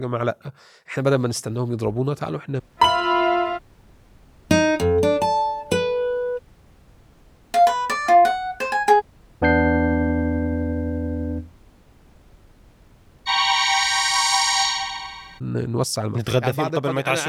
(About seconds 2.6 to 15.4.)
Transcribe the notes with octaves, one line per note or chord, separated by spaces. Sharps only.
F4 E5 F5 B5 F#7
D#4
F2
D4
A5
B4
F5
B4
D5
F4
F#5
C5
G#5
G#4
E2 B3 D4 B4 G6 C7
G5 A#5 B5 C#6 A#6 C#7